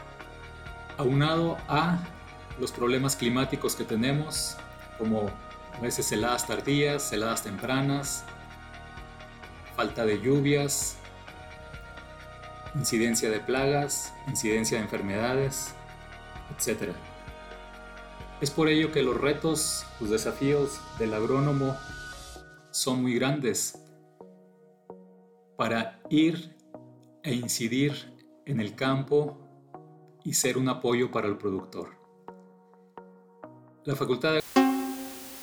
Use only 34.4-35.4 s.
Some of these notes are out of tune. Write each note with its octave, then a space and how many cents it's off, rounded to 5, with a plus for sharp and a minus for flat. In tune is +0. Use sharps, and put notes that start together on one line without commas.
C4 +25 F#4 +10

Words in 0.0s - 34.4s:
aunado a los problemas climáticos que tenemos, como a veces heladas tardías, heladas tempranas, falta de lluvias, incidencia de plagas, incidencia de enfermedades, etc. Es por ello que los retos, los desafíos del agrónomo son muy grandes para ir e incidir en el campo y ser un apoyo para el productor. La Facultad de